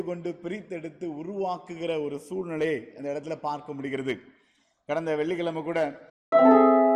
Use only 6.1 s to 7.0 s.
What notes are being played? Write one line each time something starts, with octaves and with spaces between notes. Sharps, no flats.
E5
C4
A4
G#4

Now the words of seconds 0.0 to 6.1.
கொண்டு பிரித்தெடுத்து உருவாக்குகிற ஒரு சூழ்நிலையை அந்த இடத்துல பார்க்க முடிகிறது. கடந்த வெள்ளிக்கிழமை கூட